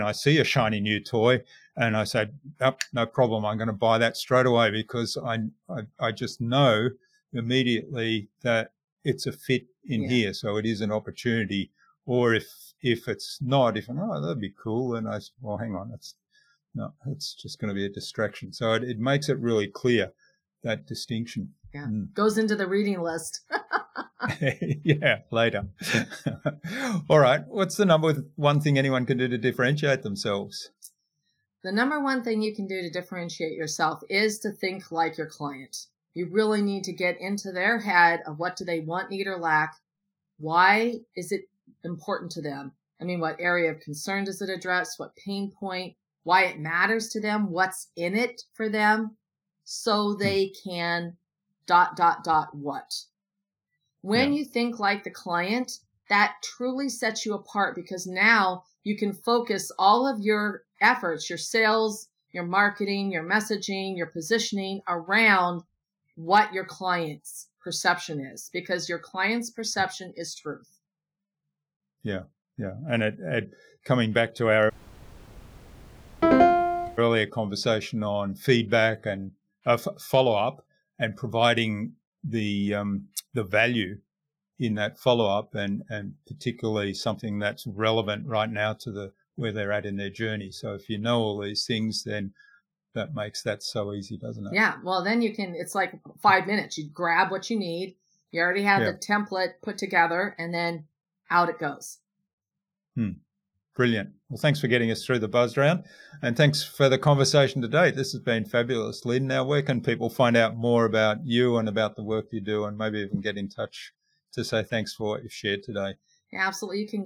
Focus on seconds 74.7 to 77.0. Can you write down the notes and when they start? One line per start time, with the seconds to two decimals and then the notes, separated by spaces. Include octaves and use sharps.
76.22 E4
76.31 C4
76.40 F4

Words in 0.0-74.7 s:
I see a shiny new toy, and I say, oh, "No problem, I'm going to buy that straight away," because I I, I just know immediately that it's a fit in yeah. here, so it is an opportunity. Or if if it's not, if oh that'd be cool, and I well hang on, that's no, it's just going to be a distraction. So it, it makes it really clear that distinction. Yeah. Mm. Goes into the reading list. yeah, later. All right. What's the number one thing anyone can do to differentiate themselves? The number one thing you can do to differentiate yourself is to think like your client. You really need to get into their head of what do they want, need, or lack. Why is it important to them? I mean, what area of concern does it address? What pain point? Why it matters to them? What's in it for them? So hmm. they can dot, dot, dot what. When yeah. you think like the client, that truly sets you apart because now you can focus all of your efforts, your sales, your marketing, your messaging, your positioning around what your client's perception is because your client's perception is truth. Yeah. Yeah. And it, it coming back to our